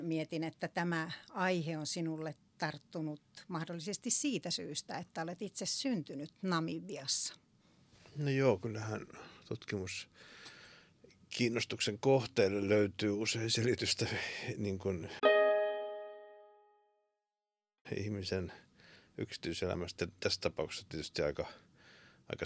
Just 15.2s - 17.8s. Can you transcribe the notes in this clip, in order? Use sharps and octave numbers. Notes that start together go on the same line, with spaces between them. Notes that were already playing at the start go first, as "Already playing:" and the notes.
G#4 D#5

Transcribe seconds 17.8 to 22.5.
ihmisen yksityiselämästä. Tässä tapauksessa tietysti aika, aika